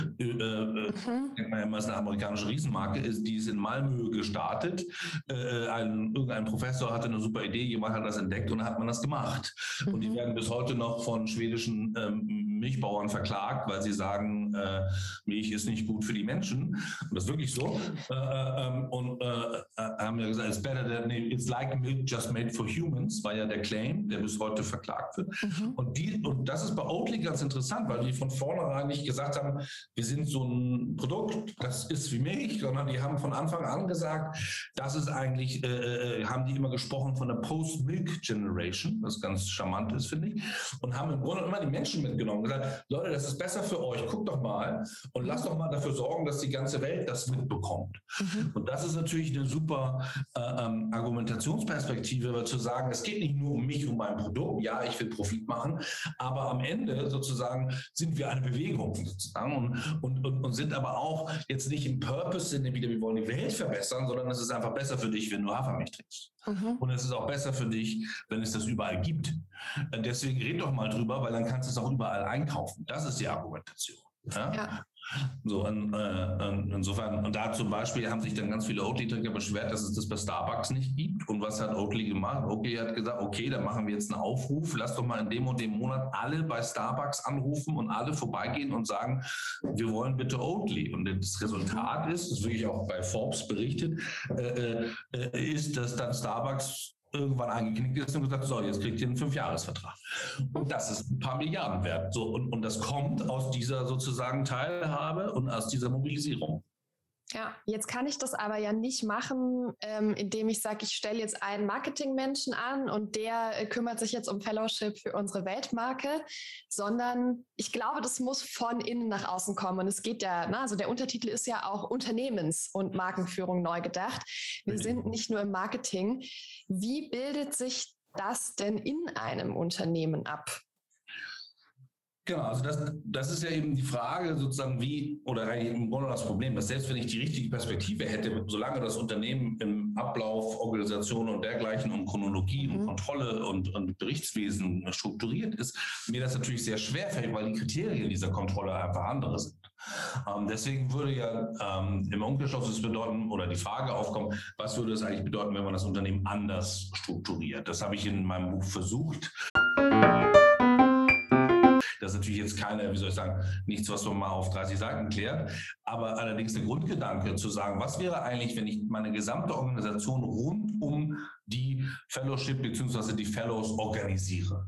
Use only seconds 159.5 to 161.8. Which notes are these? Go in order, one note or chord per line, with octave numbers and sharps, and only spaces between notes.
F6
C#4
A2
A#1
G#4
D5
B3
C4
D7
C3
F4
C4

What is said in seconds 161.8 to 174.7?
Das ist natürlich jetzt keine, wie soll ich sagen, nichts, was man mal auf auf 30 Seiten klärt. Aber allerdings der Grundgedanke zu sagen, was wäre eigentlich, wenn ich meine gesamte Organisation rund um die Fellowship bzw. die Fellows organisiere?